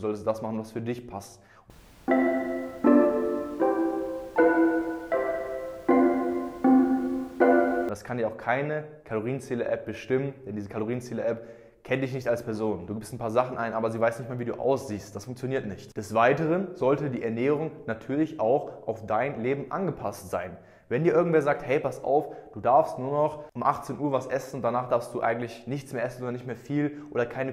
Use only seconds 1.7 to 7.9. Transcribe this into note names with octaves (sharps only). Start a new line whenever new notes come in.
C4 F4 C5 E5
B3 D4 F4 A4 D5
E4 G4 C5 G5
E4 B4 F5 A5
G4 C5 E5
C4 F4 B4 D5 F5
C4 F4 B4
C4 F4 B4 D5 F5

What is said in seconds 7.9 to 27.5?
das kann dir auch keine Kalorienzähler-App bestimmen, denn diese Kalorienzähler-App kennt dich nicht als Person. Du gibst ein paar Sachen ein, aber sie weiß nicht mal, wie du aussiehst. Das funktioniert nicht. Des Weiteren sollte die Ernährung natürlich auch auf dein Leben angepasst sein. Wenn dir irgendwer sagt, hey, pass auf, du darfst nur noch um 18 Uhr was essen, danach darfst du eigentlich nichts mehr essen oder nicht mehr viel oder keine